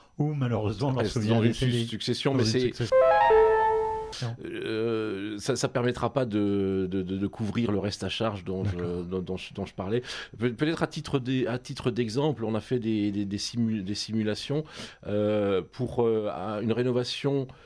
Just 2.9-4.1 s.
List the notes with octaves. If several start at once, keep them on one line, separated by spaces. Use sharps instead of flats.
C5
E5
G#5
A#5
A4